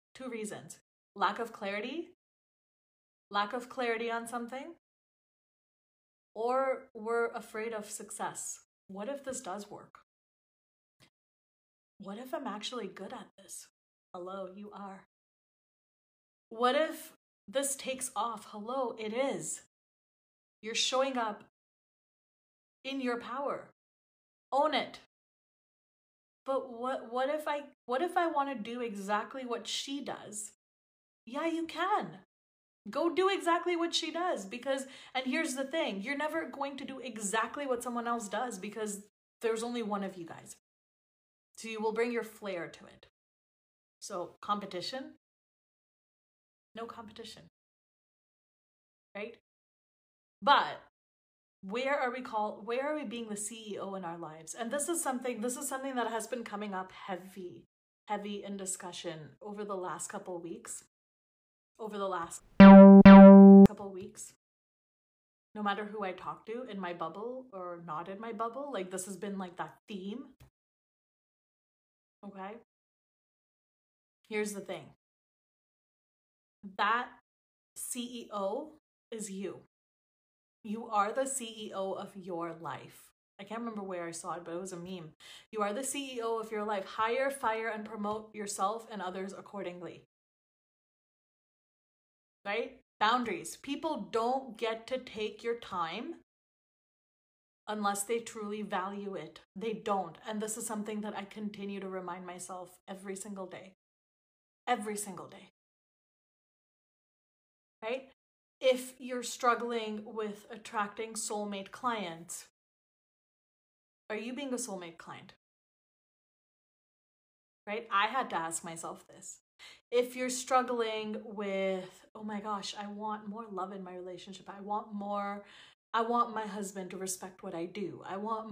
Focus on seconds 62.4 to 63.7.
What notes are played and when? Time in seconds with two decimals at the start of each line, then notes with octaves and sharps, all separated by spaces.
62.60 G3
63.05 G3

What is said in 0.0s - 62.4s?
two reasons. Lack of clarity lack of clarity on something or we're afraid of success. What if this does work? What if i'm actually good at this? Hello you are what if this takes off hello it is you're showing up in your power own it but what what if I what if I want to do exactly what she does? Yeah, you can. Go do exactly what she does because and here's the thing, you're never going to do exactly what someone else does because there's only one of you guys. So you will bring your flair to it. So competition? No competition. Right? But where are we called where are we being the ceo in our lives? And this is something this is something that has been coming up heavy heavy in discussion over the last couple weeks. Over the last